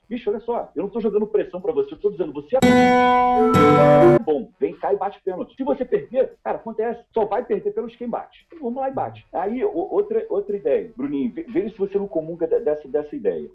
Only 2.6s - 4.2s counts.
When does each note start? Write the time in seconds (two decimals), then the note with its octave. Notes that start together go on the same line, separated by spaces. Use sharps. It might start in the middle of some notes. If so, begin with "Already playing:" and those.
2.62 B3
3.36 A4
3.54 D3 B3
3.77 D5
4.01 F4